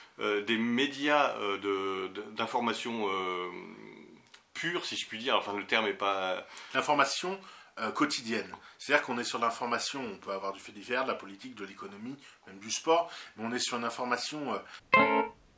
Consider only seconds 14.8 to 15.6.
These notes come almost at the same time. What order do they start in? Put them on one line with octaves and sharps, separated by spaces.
C5 A3 C#4 A4 A#4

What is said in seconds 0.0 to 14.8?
des médias d'information pure, si je puis dire. Enfin, le terme est pas. L'information euh, quotidienne. C'est-à-dire qu'on est sur l'information, on peut avoir du fait divers, de la politique, de l'économie, même du sport, mais on est sur une information euh,